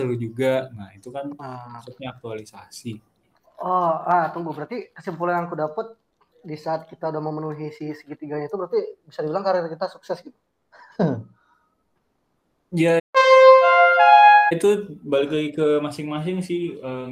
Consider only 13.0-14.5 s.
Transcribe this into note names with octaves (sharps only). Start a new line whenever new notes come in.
C5
F5
G#5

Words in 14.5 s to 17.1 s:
itu balik lagi ke masing-masing sih uh,